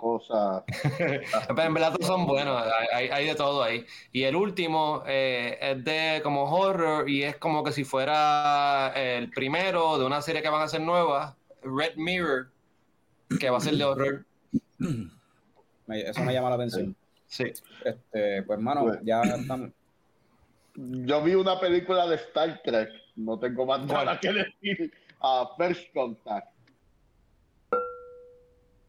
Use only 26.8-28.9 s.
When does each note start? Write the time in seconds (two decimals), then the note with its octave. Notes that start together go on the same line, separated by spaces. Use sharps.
27.73 B4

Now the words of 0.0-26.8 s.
cosa. Pero en verdad todos son buenos, hay, hay- de todo ahí. Y el último eh, es de como horror y es como que si fuera el primero de una serie que van a hacer nueva, Red Mirror, que va a ser de horror. Eso me llama la atención. Sí. Este, pues, mano, Bueno. ya estamos. Yo vi una película de Star Trek, no tengo más nada que decir. A First Contact,